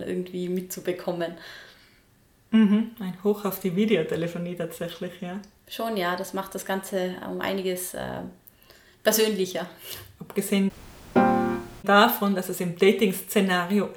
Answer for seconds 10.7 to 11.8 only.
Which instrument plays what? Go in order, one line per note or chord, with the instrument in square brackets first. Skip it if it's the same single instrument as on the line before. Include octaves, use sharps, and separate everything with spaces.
[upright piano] A#2 G3 C4 F4